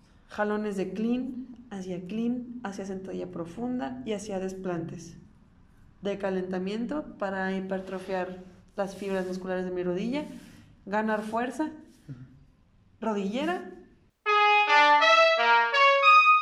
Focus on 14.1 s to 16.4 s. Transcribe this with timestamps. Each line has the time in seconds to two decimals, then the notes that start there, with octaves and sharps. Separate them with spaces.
14.26 G#4
14.67 D4
15.01 E5
15.37 A#3
15.71 C#5
16.03 D#6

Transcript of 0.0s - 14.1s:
jalones de clean, hacía clean, hacía sentadilla profunda y hacía desplantes de calentamiento para hipertrofiar las fibras musculares de mi rodilla, ganar fuerza, rodillera,